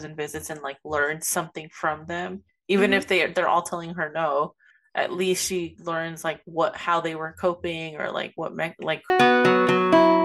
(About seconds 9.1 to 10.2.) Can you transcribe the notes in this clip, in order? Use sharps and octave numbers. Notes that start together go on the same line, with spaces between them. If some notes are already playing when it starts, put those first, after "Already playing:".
Already playing: F#4
B3
F#3
F#3
E4